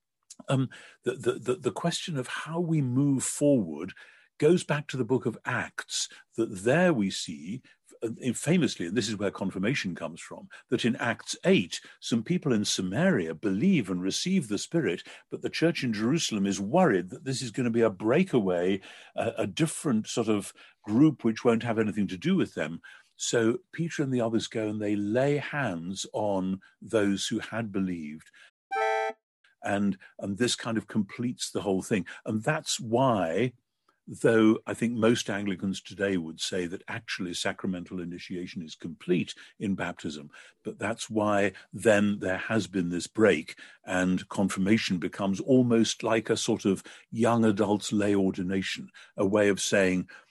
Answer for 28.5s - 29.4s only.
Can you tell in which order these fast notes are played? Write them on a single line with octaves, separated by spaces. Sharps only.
G5 A4 E5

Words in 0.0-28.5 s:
um, the, the, the question of how we move forward goes back to the book of Acts, that there we see Uh, famously, and this is where confirmation comes from, that in Acts 8, some people in Samaria believe and receive the Spirit, but the church in Jerusalem is worried that this is going to be a breakaway, a, a different sort of group which won't have anything to do with them. So Peter and the others go and they lay hands on those who had believed.